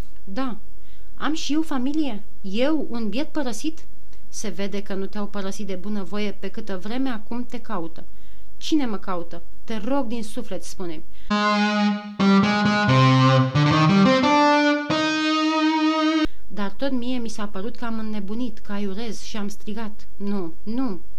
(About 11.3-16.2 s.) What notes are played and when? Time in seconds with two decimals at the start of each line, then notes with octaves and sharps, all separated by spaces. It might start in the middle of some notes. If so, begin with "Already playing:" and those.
Already playing: G#3
12.20 G3
12.43 G#3
12.65 G#3
12.88 C3
13.55 D3
13.66 D3
13.72 D#3
13.89 G3
14.05 C4
14.23 D4
14.91 D#4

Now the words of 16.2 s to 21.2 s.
dar tot mie mi s-a părut că am înnebunit, că aiurez și am strigat. Nu, nu,